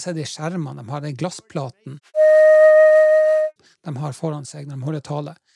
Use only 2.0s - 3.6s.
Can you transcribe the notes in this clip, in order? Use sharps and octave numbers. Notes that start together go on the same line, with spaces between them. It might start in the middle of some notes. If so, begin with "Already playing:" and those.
D#5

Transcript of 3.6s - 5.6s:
de har foran seg når de holder tale,